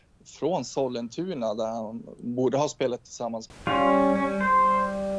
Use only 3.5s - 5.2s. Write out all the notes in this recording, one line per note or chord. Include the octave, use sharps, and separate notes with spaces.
G3 C#4 F4
C#4
C5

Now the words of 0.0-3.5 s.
från Sollentuna där han borde ha spelat tillsammans